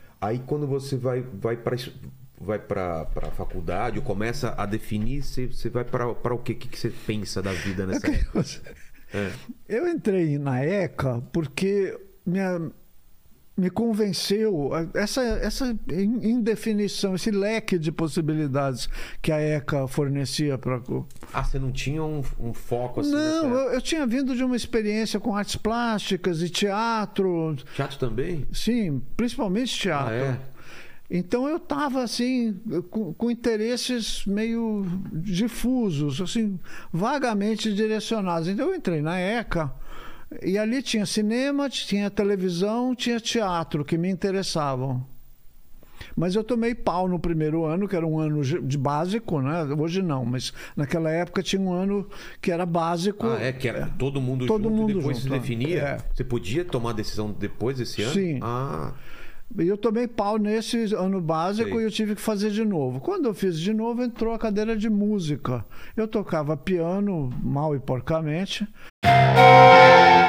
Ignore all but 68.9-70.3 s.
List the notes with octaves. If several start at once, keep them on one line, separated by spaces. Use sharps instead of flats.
C2 G2 F5
C4 A#4 F#5
F3 A4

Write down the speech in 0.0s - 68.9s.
aí quando você vai, vai para vai para a faculdade ou começa a definir, você, você vai para o quê? O que, que você pensa da vida nessa época? É. Eu entrei na ECA porque minha, me convenceu essa, essa in- indefinição, esse leque de possibilidades que a ECA fornecia para. Ah, você não tinha um, um foco assim Não, nessa eu, eu tinha vindo de uma experiência com artes plásticas e teatro, Teatro também? sim, principalmente teatro. Ah, é? Então eu estava assim com, com interesses meio difusos, assim vagamente direcionados. Então eu entrei na ECA e ali tinha cinema, tinha televisão, tinha teatro que me interessavam. Mas eu tomei pau no primeiro ano, que era um ano de básico, né? Hoje não, mas naquela época tinha um ano que era básico. Ah, é que era todo mundo Todo junto mundo depois junto, se definia? é. Você podia tomar decisão depois desse ano? Sim. Ah, eu tomei pau nesse ano básico Sei. e eu tive que fazer de novo. Quando eu fiz de novo, entrou a cadeira de música. Eu tocava piano mal e porcamente,